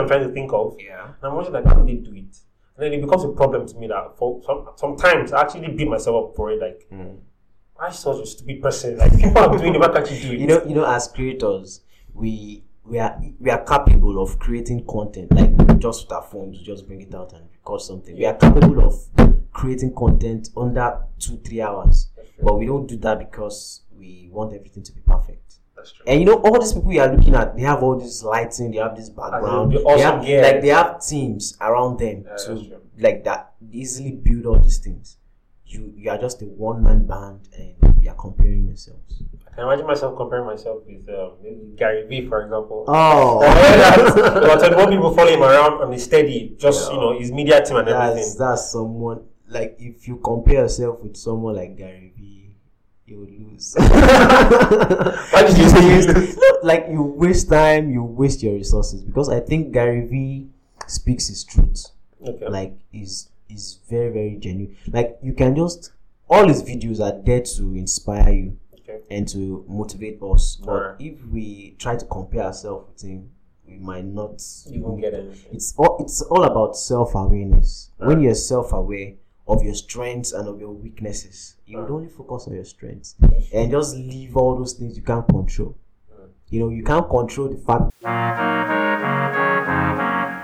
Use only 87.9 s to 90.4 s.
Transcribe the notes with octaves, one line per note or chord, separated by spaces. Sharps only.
A#2 F#3 A#3 F4
F#3 A#3 D#4 A#4
G#3 D#4 A#4 C#5
C#3 F#3 A#3
D#3 F#3 C#4 G#4 C#5
F2 C#3 F3 C4 D#4
F#3 A#3 C#4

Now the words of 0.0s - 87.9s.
I'm trying to think of. Yeah. And I'm always like, how do they do it? And then it becomes a problem to me that for some sometimes I actually beat myself up for it. Like, Mm. I'm such a stupid person. Like, people are doing it, why can't you do it? you know you know as creators we we are we are capable of creating content like just with our phones just bring it out and record something we are capable of creating content under two three hours but we don't do that because we want everything to be perfect That's true. and you know all these people you are looking at they have all this lighting they have this background the they have, gear. like they have teams around them Yeah, to like that easily build all these things you you are just a one man band and you are comparing yourselves I can imagine myself comparing myself with um, Gary Vee, for example. oh About 21 people follow him around on his steady, just, you know, his media team and that's everything. that's someone like if you compare yourself with someone like Gary Vee, you would lose. Why did you say you lose? Like you waste time, you waste your resources because I think Gary Vee speaks his truth. Okay. Like is is very very genuine. Like you can just all his videos are there to inspire you okay. and to motivate us. But Alright. if we try to compare ourselves with him, we might not You won't get anything. it's all it's all about self awareness. When you're self aware of your strengths and of your weaknesses, you would only focus on your strengths and just leave all those things you can't control. You know, you can't control the fact